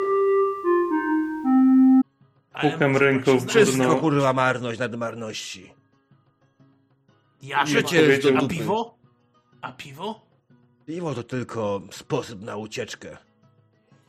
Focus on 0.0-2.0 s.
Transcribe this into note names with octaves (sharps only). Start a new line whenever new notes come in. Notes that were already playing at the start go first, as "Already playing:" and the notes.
Already playing: G4
F4
D#4
C4